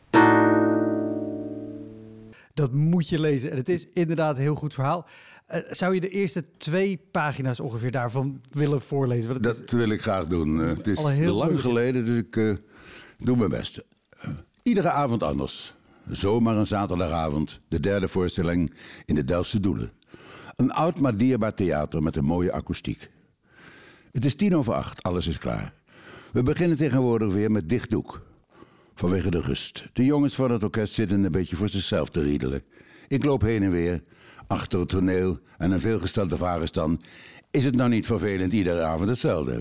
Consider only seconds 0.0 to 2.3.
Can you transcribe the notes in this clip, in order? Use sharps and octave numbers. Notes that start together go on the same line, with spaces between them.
A2 D4 D#4 F#4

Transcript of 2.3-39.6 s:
Dat moet je lezen. En het is inderdaad een heel goed verhaal. Eh, zou je de eerste twee pagina's ongeveer daarvan willen voorlezen? Want het is- Dat wil ik graag doen. Eh, het is Al heel lang moeilijk. geleden, dus ik eh, doe mijn best. Iedere avond anders. Zomaar een zaterdagavond. De derde voorstelling in de Delftse Doelen. Een oud maar dierbaar theater met een mooie akoestiek. Het is tien over acht, alles is klaar. We beginnen tegenwoordig weer met dicht doek. Vanwege de rust. De jongens van het orkest zitten een beetje voor zichzelf te riedelen. Ik loop heen en weer, achter het toneel en een veelgestelde vraag is dan... Is het nou niet vervelend iedere avond hetzelfde?